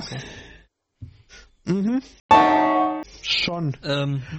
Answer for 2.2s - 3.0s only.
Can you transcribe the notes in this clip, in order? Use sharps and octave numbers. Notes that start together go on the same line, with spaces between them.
D#4 C#5 E5 F#5 A5 C#6